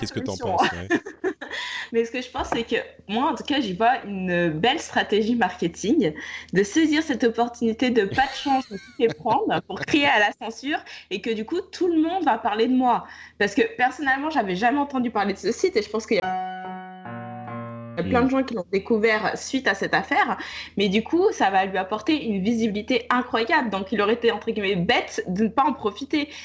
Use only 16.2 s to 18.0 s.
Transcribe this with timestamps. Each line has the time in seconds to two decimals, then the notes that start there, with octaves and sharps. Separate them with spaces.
16.22 F#3 F#5
16.64 F#3
17.05 A#2
17.47 A#2